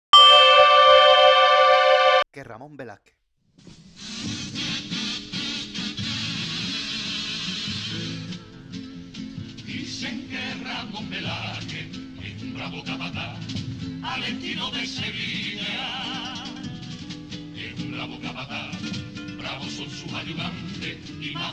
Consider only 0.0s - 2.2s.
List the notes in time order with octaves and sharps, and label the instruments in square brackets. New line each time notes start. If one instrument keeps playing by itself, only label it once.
[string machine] C5 D5 F#5 [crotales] D6 G7